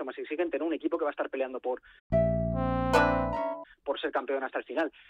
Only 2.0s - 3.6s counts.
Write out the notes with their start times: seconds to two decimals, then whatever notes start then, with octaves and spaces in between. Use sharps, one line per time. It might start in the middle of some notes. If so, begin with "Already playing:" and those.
2.12 A#1 G4 E5
2.55 C4
2.93 E3 D4 B4
3.33 C#4 E5 A#5